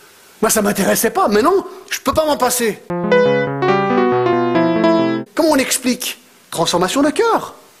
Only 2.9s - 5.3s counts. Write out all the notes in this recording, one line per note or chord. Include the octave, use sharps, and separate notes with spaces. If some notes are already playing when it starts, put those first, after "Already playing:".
Already playing: F3
G#3
B4
C#3
C#3
F#4
G3 G4
B3
F#4
B2
F4
B2
F3 E4
A3
E4
C3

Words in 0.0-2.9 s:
Moi, ça m'intéressait pas. Maintenant, je peux pas m'en passer.